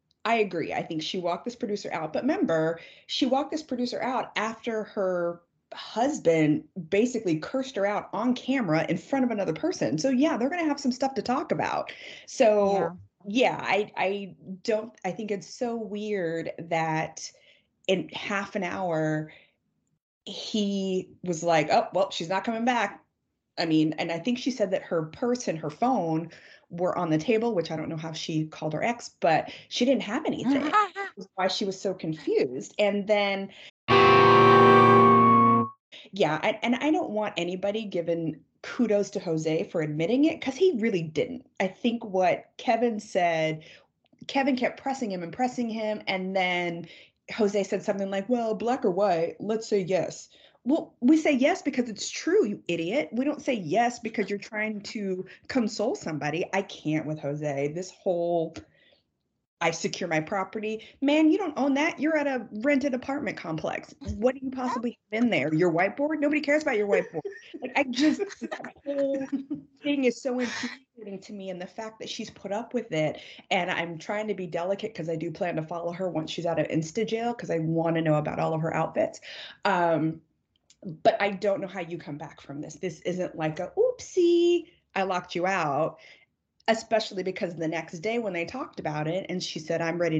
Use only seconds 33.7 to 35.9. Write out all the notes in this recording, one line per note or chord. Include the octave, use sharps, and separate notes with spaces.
A#2 E3 B3 C4 G4 C#6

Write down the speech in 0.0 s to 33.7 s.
I agree. I think she walked this producer out. But remember, she walked this producer out after her husband basically cursed her out on camera in front of another person. So yeah, they're gonna have some stuff to talk about. So yeah, yeah I I don't I think it's so weird that in half an hour, he was like, oh, well, she's not coming back. I mean, and I think she said that her purse and her phone were on the table, which I don't know how she called her ex, but she didn't have anything. why she was so confused. And then,